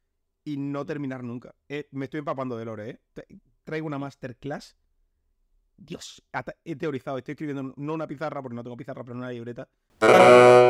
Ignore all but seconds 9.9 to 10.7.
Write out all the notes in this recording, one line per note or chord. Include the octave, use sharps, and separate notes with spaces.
A2
B2
F#3
B2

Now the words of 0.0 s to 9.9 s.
y no terminar nunca. Eh, me estoy empapando de lore, ¿eh? Traigo una masterclass. Dios, hasta he teorizado, estoy escribiendo no una pizarra porque no tengo pizarra, pero una libreta.